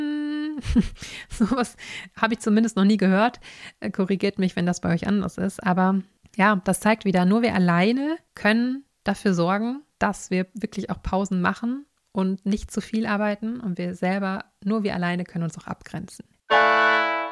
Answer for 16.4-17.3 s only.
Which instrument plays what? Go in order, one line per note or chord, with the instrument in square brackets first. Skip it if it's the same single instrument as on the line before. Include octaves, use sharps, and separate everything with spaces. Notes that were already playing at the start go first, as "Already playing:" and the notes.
[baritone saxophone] A3 [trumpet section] E4 [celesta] D5 F5 G#5 [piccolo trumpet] F#6